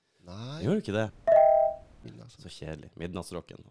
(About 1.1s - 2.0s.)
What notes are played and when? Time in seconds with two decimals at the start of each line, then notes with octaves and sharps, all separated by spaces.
1.27 E5
1.32 D#5
1.36 G5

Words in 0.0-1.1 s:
Nei, Gjør du ikke det?